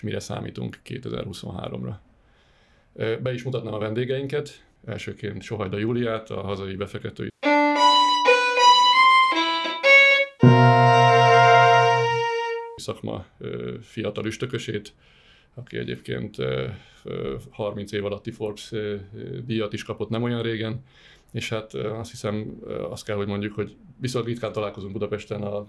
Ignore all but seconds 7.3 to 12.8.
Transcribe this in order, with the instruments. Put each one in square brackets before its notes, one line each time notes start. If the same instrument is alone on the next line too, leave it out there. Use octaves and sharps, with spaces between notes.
[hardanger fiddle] D4
B5
B4
B5
C6
E4
C#5
[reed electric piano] B2 [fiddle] A#4 [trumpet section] C5 E5 F5